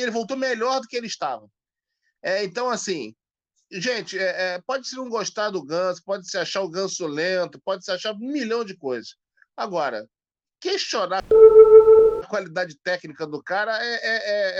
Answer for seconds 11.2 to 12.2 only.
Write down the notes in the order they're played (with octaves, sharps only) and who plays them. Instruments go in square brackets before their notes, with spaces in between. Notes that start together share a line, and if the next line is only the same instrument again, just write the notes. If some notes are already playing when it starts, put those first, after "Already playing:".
[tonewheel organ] A4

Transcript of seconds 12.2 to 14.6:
a qualidade técnica do cara é, é, é,